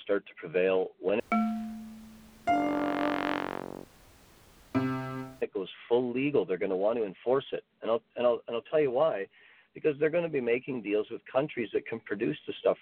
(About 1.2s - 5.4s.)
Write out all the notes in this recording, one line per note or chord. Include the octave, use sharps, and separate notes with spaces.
A3
F#1 D4 F5
C3